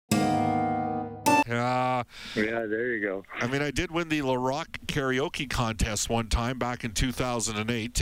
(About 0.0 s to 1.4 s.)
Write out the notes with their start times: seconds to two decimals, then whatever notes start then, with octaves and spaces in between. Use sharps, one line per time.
0.11 D2 G#2 D#3 A#3 B3
1.26 F#3 B3 C#4 D4 A#4 A5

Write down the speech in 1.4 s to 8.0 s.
Uh, yeah, there you go. I mean, I did win the La Rock karaoke contest one time back in 2008.